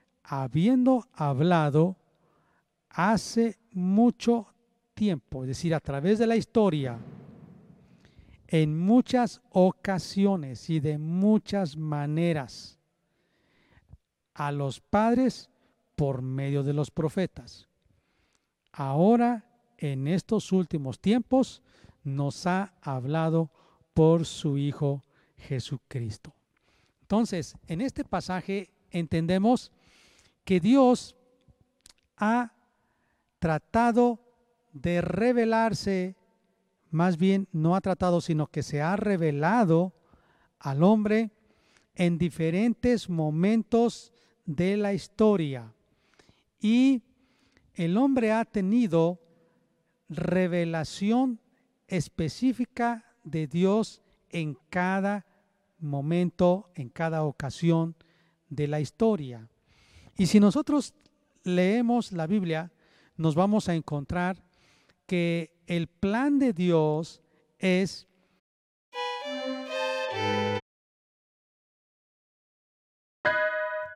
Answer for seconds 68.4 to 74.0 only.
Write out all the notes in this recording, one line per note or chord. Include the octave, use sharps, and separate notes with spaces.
B4 G#5
C4 D5
C5 D#5 A5
G#2 G4 A4 B4
D#5 B5 F#6 G#6 C7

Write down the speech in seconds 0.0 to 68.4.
habiendo hablado hace mucho tiempo, es decir, a través de la historia, en muchas ocasiones y de muchas maneras a los padres por medio de los profetas. Ahora, en estos últimos tiempos, nos ha hablado por su Hijo Jesucristo. Entonces, en este pasaje entendemos que Dios ha tratado de revelarse más bien no ha tratado, sino que se ha revelado al hombre en diferentes momentos de la historia. Y el hombre ha tenido revelación específica de Dios en cada momento, en cada ocasión de la historia. Y si nosotros leemos la Biblia, nos vamos a encontrar el plan de Dios es